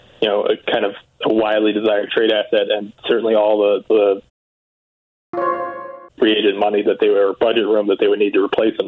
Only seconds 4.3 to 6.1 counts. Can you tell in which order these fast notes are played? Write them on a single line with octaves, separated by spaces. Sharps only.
F4 C#5 C5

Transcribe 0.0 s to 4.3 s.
you know a kind of a widely desired trade asset, and certainly all the, the